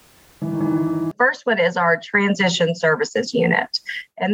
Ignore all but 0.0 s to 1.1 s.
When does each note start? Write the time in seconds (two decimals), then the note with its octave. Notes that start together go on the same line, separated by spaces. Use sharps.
0.42 E3
0.51 D#3
0.60 E3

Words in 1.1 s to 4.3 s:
first one is our Transition Services Unit, and